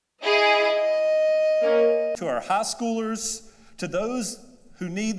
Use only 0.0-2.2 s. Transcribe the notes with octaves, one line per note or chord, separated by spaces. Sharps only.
E4 G#4 D#5
A#3 C#4